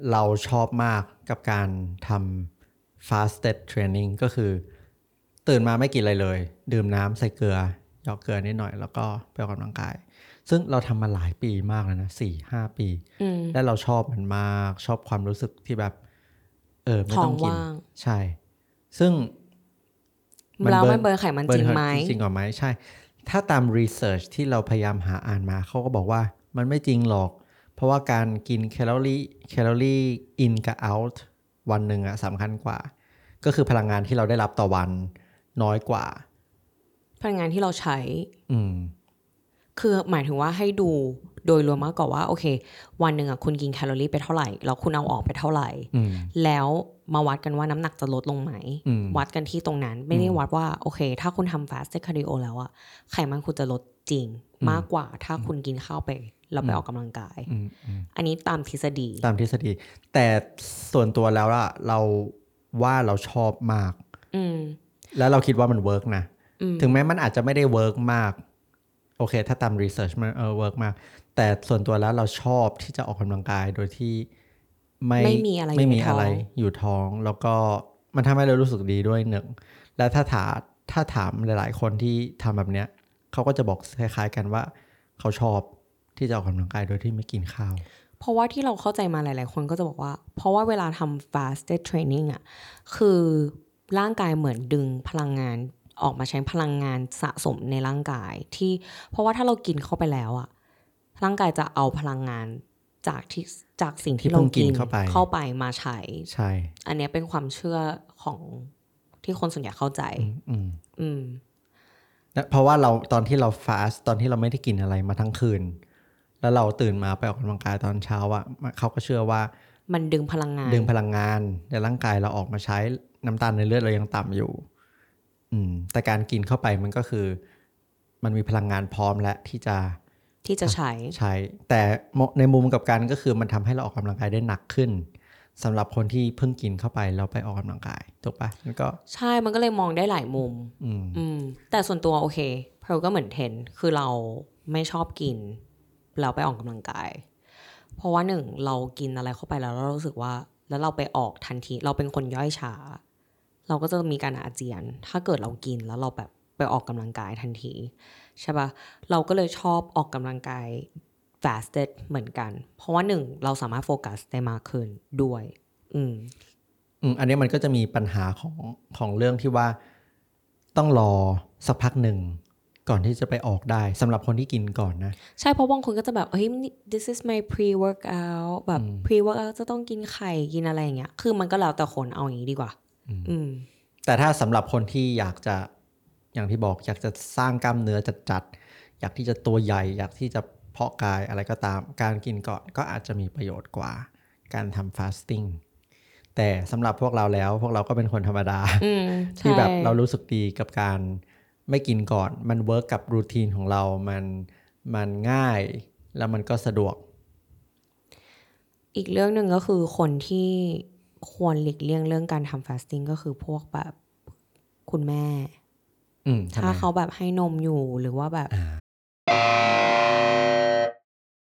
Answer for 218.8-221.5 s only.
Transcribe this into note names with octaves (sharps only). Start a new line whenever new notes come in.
D5 F5